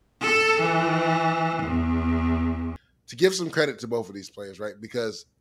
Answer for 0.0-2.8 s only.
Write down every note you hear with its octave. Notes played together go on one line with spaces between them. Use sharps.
A4
E3
E2